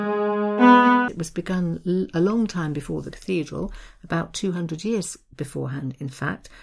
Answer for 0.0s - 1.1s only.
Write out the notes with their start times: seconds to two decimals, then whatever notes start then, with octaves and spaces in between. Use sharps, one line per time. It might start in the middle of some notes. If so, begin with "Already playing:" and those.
Already playing: G#3
0.60 B3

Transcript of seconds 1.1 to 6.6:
It was begun a long time before the cathedral, about 200 years beforehand, in fact,